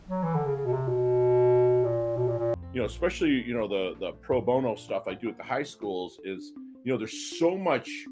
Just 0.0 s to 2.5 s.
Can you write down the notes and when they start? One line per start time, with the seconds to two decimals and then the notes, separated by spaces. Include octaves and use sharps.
0.08 F#3
0.23 E3
0.34 D3
0.45 C#3
0.55 C#3
0.65 B2
0.73 C3
0.88 B2
1.84 A#2
2.16 B2
2.28 A#2
2.38 A#2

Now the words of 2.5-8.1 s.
you know especially you know the the pro bono stuff i do at the high schools is you know there's so much